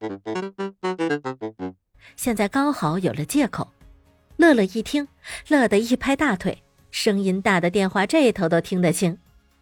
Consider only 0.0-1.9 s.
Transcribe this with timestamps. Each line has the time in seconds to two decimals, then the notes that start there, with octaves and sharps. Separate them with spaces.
0.02 A2
0.09 G2
0.26 A2
0.35 F#3
0.42 G3
0.59 G3
0.84 F#3
0.99 E3
1.09 D3
1.25 C3
1.42 A2
1.59 F#2